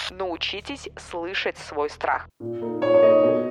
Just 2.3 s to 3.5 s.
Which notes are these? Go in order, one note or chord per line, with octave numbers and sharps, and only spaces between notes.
A#2
A#3 D#4
A#2 C#5
C#5
A#3 D#4 D#5
B2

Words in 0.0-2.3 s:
Научитесь слышать свой страх.